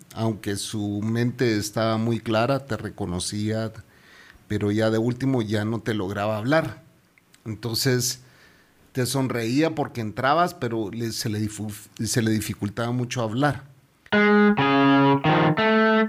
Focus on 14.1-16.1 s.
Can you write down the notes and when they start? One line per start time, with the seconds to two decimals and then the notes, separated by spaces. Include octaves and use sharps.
14.13 G#3
14.59 C#3 G#4
15.25 D#3 F3
15.58 A3